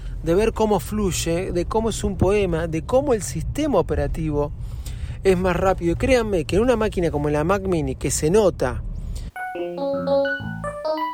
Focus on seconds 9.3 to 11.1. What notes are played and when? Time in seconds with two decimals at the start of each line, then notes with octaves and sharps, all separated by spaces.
9.36 F#5
9.55 F3
9.78 C#4
9.93 F2
10.07 C#4
10.25 F#6
10.40 A1
10.64 D5
10.85 D#4
10.97 B5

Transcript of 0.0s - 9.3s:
de ver cómo fluye, de cómo es un poema, de cómo el sistema operativo es más rápido. Y créanme que en una máquina como la Mac Mini, que se nota